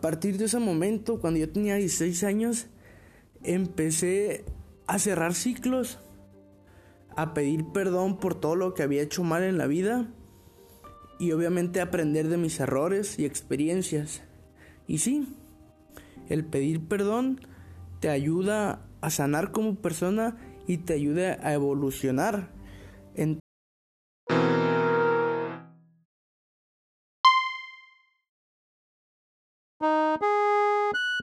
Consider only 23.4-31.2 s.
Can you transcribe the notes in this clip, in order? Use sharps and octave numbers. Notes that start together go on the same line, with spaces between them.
B2 E3 C4 A#4
C6
D#4
G#4
F#6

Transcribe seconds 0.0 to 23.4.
partir de ese momento, cuando yo tenía 16 años, empecé a cerrar ciclos, a pedir perdón por todo lo que había hecho mal en la vida y obviamente aprender de mis errores y experiencias. Y sí, el pedir perdón te ayuda a sanar como persona y te ayuda a evolucionar en